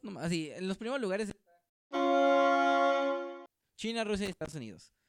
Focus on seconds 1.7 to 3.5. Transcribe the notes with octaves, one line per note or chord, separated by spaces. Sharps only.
C#4 F4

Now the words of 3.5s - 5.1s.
China, Rusia y Estados Unidos.